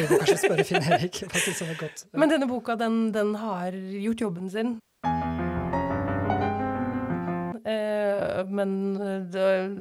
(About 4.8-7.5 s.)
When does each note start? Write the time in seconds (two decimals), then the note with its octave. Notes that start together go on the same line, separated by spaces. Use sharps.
5.04 E2 G#5
5.21 E2
5.39 F3
5.56 F1
5.73 C#4 A#5
5.90 G2
6.07 G2
6.24 G#3
6.30 F#5
6.41 G#3 G5
6.59 C4
6.75 B2
6.93 C4
7.10 F3
7.28 F3